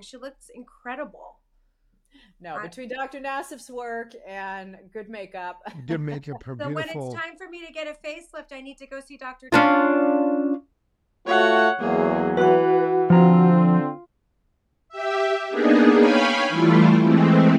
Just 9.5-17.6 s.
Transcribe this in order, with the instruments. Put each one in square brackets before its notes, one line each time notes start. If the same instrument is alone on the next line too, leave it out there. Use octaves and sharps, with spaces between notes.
[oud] C#4 D4 F4
[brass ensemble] A3 F4 F#4 [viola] C#5 F#5
[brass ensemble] E2 F#3 [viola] A#3 G#4
[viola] E3 [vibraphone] F#4 F#5 [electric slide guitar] B4
[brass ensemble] D3 C4 [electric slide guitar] F3 A#5 [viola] F4
[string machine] G4 E5
A#3 B3 D4 D#4 G#4
C#5 F5 G5 G#5 B5
E3 G3 A3 E4 F4
E3 G#3 A3 C4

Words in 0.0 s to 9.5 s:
She looks incredible." No, I, between Dr. Nassif's work and good makeup. Good makeup, her so beautiful. when it's time for me to get a facelift, I need to go see Dr.